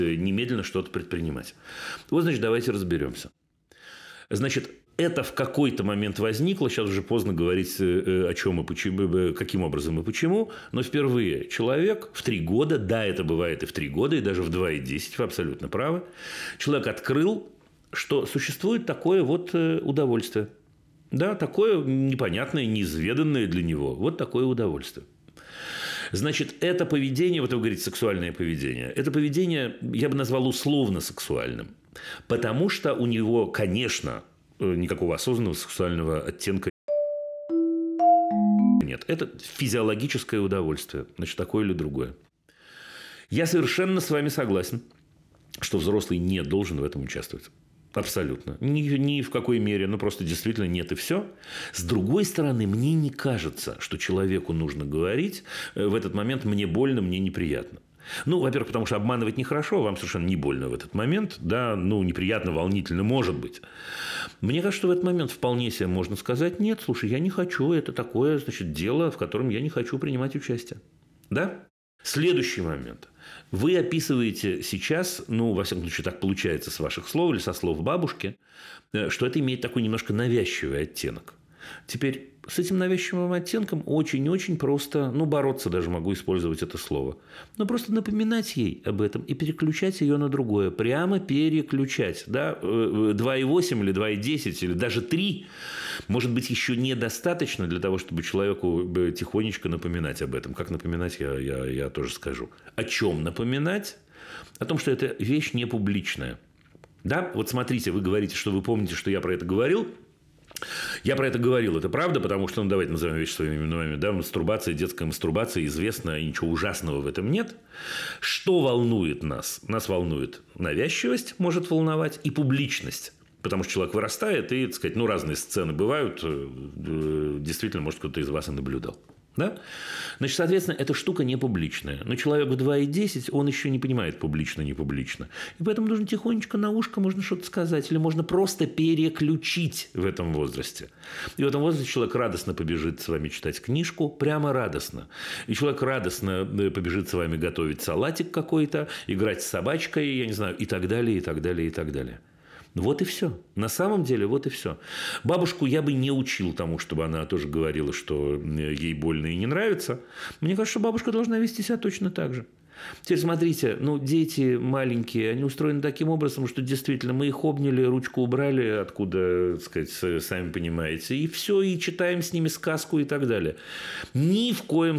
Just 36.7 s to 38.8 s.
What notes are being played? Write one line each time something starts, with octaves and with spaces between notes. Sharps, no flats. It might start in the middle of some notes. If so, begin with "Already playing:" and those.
D5
E4
F5
G#3
B3